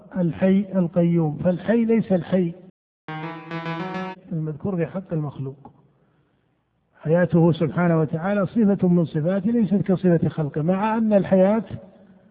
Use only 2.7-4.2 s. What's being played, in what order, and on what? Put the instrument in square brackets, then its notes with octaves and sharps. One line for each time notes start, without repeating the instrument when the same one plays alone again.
[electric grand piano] D#3
E3
E3
E3
F#3
F#3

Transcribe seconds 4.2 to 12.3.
المذكور في حق المخلوق. حياته سبحانه وتعالى صفة من صفاته ليست كصفة خلقه مع أن الحياة